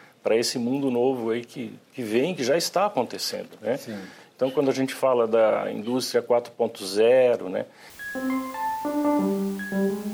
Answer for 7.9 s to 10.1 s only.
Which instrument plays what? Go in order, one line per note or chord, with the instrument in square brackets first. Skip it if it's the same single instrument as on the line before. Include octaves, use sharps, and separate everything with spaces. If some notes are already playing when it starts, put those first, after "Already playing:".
[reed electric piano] G#6
C4
C6
A5
D4
D4
G3
G#6
G3
G#3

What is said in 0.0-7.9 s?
para esse mundo novo aí que, que vem, que já está acontecendo, né? Sim. Então, quando a gente fala da indústria 4.0, né,